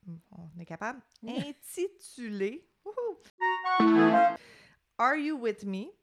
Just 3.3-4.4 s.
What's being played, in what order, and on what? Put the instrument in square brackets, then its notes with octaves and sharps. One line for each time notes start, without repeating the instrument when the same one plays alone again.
[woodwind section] F#4 A#5
F#5 C#6
[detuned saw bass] A3 [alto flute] E4
[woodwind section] E3 B3 G#4
[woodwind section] C#4 C5 [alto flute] F5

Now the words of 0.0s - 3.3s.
on est capable? Intitulé.